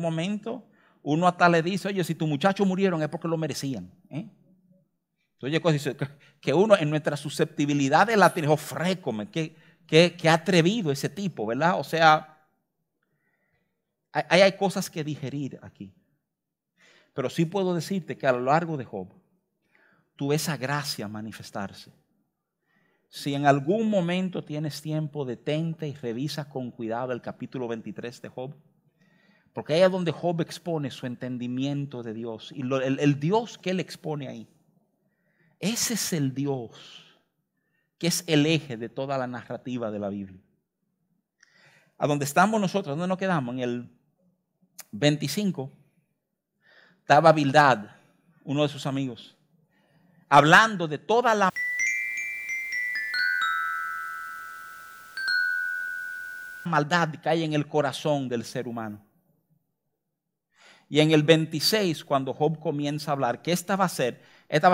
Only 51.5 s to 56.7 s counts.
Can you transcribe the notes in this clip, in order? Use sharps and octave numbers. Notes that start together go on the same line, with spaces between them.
B6
C7
D7
D7
C7
B6
A6
F#6
G6
E6
G6
F#6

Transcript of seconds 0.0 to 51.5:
momento, uno hasta le dice, oye, si tus muchachos murieron es porque lo merecían. ¿eh? Oye, que uno en nuestra susceptibilidad de la frécome, que, que, atrevido ese tipo, ¿verdad? O sea, hay, hay cosas que digerir aquí. Pero sí puedo decirte que a lo largo de Job, tú esa gracia manifestarse. Si en algún momento tienes tiempo, detente y revisa con cuidado el capítulo 23 de Job. Porque ahí es donde Job expone su entendimiento de Dios y el Dios que él expone ahí. Ese es el Dios que es el eje de toda la narrativa de la Biblia. A donde estamos nosotros, ¿dónde nos quedamos? En el 25 estaba Bildad, uno de sus amigos, hablando de toda la